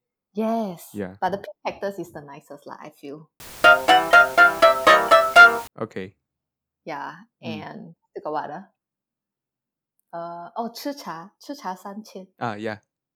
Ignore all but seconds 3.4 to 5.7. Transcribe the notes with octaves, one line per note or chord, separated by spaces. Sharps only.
C3 D#5 F5
E3 G3 F#5
C3 D#5 F5
E3 G3 F5
C3 D5 E5
E3 G3 A#3 C#5 D#5
C3 D5 E5
E3 G3 A#3 F5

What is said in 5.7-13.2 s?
Okay. Yeah. Mm. And mm. the what? Ah? Uh oh, Chu Cha. Chu Cha San Qian. Ah, yeah.